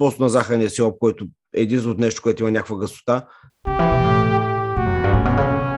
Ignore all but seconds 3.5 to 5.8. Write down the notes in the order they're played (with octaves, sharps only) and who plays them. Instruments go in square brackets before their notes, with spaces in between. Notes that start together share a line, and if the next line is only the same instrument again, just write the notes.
[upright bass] C#3 [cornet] G4
[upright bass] E3
B2
A2
[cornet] G4
[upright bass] A2 [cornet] F#4
[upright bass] F#2
E2
G2
[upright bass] A2 [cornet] C#4
[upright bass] B2
C#3
C#3